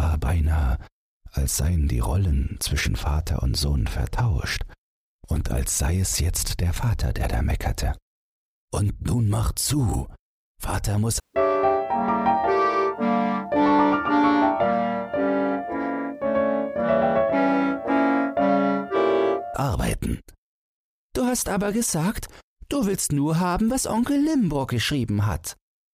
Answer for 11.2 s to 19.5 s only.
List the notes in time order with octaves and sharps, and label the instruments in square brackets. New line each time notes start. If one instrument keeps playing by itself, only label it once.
[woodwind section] C#3 G3 D4 G4 [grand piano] C#5 E5
[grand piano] E5 G5
[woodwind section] C#3 G3 A#3 [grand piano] G5 A#5
[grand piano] A#5 D6
G5 A#5
[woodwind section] A#2 A3 E4 G4 [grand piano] F5 A5
[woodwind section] D3 G3 A#3
[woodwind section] D2 D3 G3 D4 [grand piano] D5
[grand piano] A5 C#6
A#5 D6
D6 F6
[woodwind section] C#3 G3 A#3 D4 [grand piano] D6 F6
[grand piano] C#6 E6
E5 G5
[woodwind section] A#2 G3 A#3 [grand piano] D5 F5
[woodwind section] G2 D3 G3 C#4 G4 [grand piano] D5
[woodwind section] F2 E3 A#3 C#4 E4
[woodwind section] D3 A3 C#4 [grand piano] C#5
[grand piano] C#5
[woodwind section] C#2 C#3 E3 G3 A#3 [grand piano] D5
[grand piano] C#5 E5
E5 G5
C#5 E5
[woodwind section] G2 E3 G3 C#4 [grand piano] C#5 E5
[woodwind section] A#2 F3 A#3 C#4 E4
[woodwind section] C#3 G3 C#4 [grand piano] D5 F5
[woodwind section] A#2 A3 C#4 E4 G4